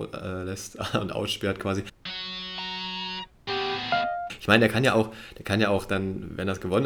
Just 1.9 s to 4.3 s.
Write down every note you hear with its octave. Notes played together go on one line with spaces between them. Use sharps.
F#3 F#4
A#5
A2 B3 C4 G4 G#4
D#5 F5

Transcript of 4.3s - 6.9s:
Ich meine, der kann ja auch, der kann ja auch dann, wenn er es gewonnen